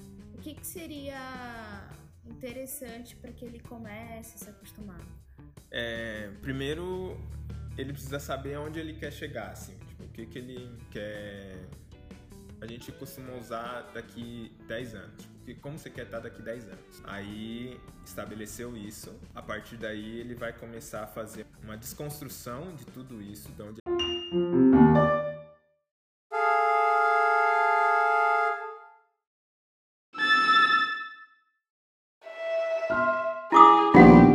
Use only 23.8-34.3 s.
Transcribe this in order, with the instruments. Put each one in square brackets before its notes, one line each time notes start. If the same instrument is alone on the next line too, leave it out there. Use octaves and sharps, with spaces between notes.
[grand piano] F4
F7
F3
C3
D#2
D5
[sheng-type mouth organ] G#4 A4 F5
[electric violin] E6 A6
[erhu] E5
[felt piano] C6 F6
[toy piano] E4 D6 D#6 [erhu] G#4
[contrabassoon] A#1 [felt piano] D#3 G3 B3 [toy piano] F4 G#4 F#5 [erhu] G4